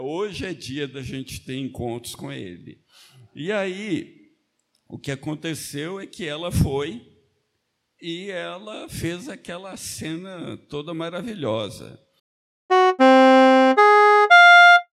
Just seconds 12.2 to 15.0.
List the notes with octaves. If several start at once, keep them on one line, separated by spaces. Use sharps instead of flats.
F#4
C4
G#4
F5